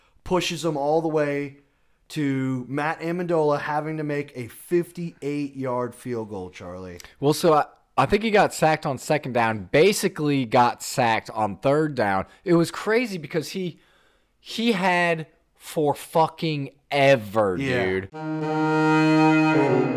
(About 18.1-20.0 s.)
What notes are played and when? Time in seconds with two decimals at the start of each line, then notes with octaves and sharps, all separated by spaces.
18.14 D#3
18.41 D#3
19.54 C#3
19.68 B2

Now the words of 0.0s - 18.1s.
pushes them all the way to Matt Ammendola having to make a 58 yard field goal, Charlie. Well, so I, I think he got sacked on second down. Basically, got sacked on third down. It was crazy because he he had for fucking ever, Yeah, dude.